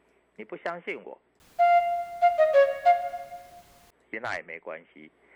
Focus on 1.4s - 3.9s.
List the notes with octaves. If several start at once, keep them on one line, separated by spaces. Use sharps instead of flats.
F5
F5
D#5
C#5
F5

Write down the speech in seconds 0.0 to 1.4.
你不相信我，